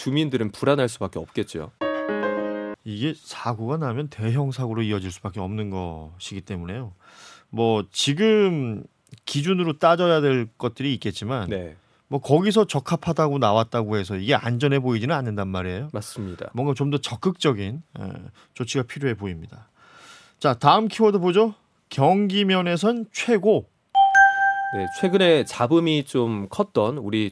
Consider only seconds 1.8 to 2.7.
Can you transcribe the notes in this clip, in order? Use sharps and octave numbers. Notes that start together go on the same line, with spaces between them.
D#4 C#5
G#3
C5
D#4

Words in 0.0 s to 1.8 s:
주민들은 불안할 수밖에 없겠죠.